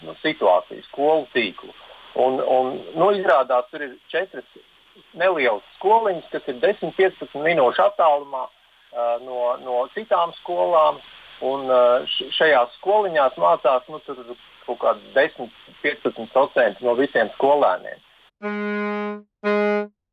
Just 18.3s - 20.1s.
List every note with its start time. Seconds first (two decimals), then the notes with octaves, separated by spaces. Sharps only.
18.43 G#3
19.44 G#3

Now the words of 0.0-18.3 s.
nu, situāciju, skolu tīklu. Un, un, nu, izrādās, tur ir četras nelielas skoliņas, kas ir 10-15 minūšu attālumā uh, no, no citām skolām. Un, uh, šajās skoliņās mācās nu, kaut kādi 10-15% no visiem skolēniem.